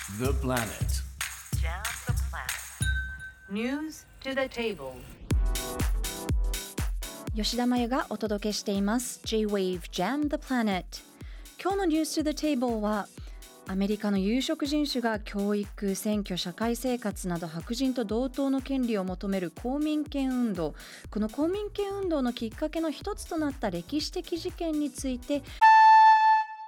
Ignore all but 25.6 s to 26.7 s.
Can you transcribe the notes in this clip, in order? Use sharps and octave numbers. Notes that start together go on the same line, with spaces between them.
A5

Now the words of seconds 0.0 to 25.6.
the planet Jam the planet News to the table 吉田真由がお届けしています J-Wave Jam the Planet 今日の News to the Table は アメリカの有色人種が教育、選挙、社会生活など白人と同等の権利を求める公民権運動。この公民権運動のきっかけの一つとなった歴史的事件について